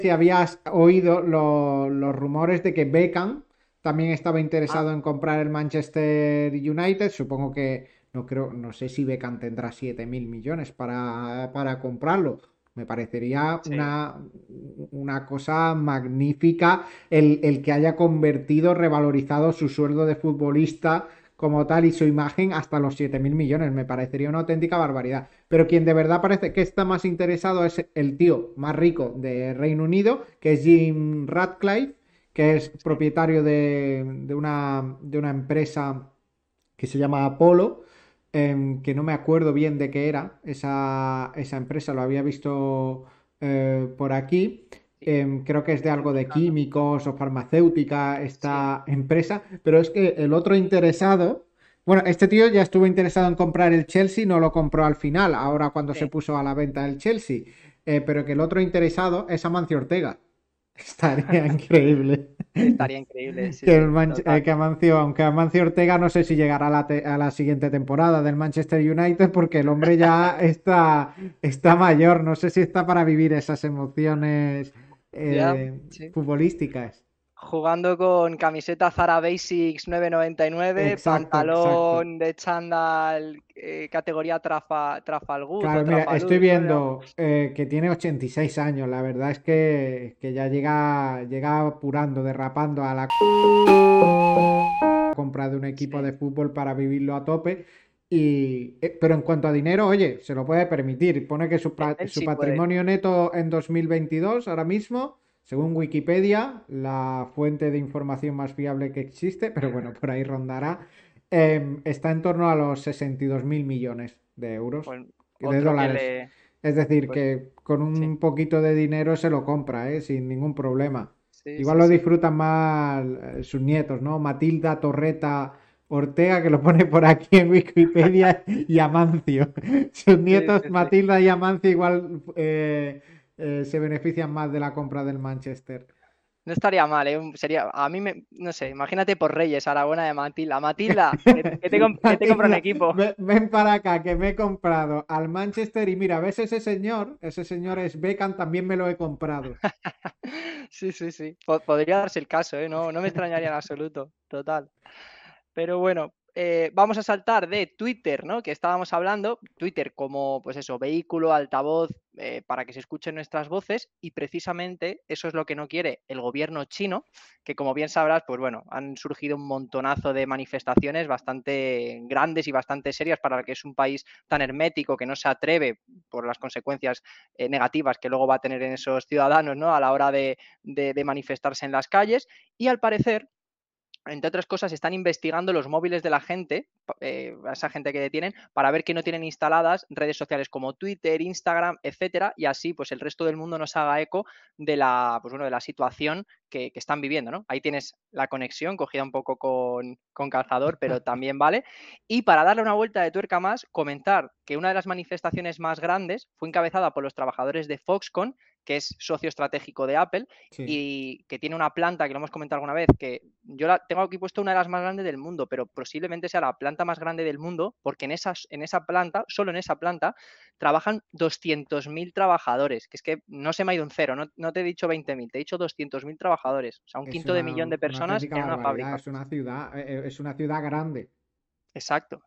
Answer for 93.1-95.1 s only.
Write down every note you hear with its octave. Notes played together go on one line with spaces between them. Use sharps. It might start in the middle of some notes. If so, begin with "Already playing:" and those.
Already playing: A#5
G#3
G#3
G3 G#5
F3
F3
D#4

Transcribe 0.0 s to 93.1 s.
si habías oído los rumores de que Beckham también estaba interesado ah. en comprar el Manchester United. Supongo que no creo, no sé si Beckham tendrá 7 mil millones para, para comprarlo me parecería una, una, cosa magnífica el, que haya convertido, revalorizado su sueldo de futbolista como tal y su imagen hasta los 7.000 millones. Me parecería una auténtica barbaridad. Pero quien de verdad parece que está más interesado es el tío más rico de Reino Unido, que es Jim Radcliffe, que es propietario de, de, una, de una empresa que se llama Apollo Em, que no me acuerdo bien de qué era. Esa, empresa, lo había visto eh, por aquí. Em, creo que es de algo de químicos o farmacéutica esta empresa, pero es que el otro interesado, bueno, este tío ya estuvo interesado en comprar el Chelsea, no lo compró al final, ahora cuando se puso a la venta el Chelsea, eh, pero que el otro interesado es Amancio Ortega. Estaría increíble. Estaría increíble. que, que Amancio, aunque Amancio Ortega no sé si llegará a la, siguiente temporada del Manchester United porque el hombre ya está, está mayor. No sé si está para vivir esas emociones eh, futbolísticas jugando con camiseta Zara Basics 999, pantalón de chándal eh, categoría Trafa. Claro, mira, estoy viendo eh, que tiene 86 años. La verdad es que, ya llega, llega apurando, derrapando a la